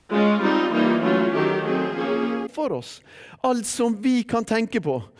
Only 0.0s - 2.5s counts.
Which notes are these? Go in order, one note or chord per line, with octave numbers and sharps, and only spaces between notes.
G#3 C#4 F4
G3 C4 D#4
E3 G3 A#3 D#4
F#3 A3 C#4 F4
D#3 F#3 A3 G4
F#3 A3 C4 G#4
F3 A#3 C#4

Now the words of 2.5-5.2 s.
for oss. Alt som vi kan tenke på.